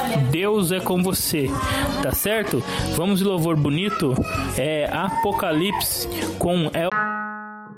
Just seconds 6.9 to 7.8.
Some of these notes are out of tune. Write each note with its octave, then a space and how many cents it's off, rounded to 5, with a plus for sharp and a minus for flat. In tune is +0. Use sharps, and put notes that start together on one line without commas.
G#3 +30